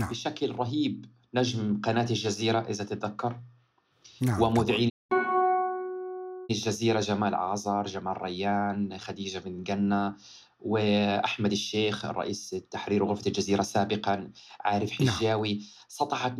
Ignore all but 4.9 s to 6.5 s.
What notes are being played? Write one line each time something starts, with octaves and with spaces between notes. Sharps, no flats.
F#4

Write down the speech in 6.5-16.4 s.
الجزيرة جمال عازر جمال ريان خديجة بن جنة وأحمد الشيخ رئيس التحرير وغرفة الجزيرة سابقا عارف نعم. حجاوي نعم. سطعت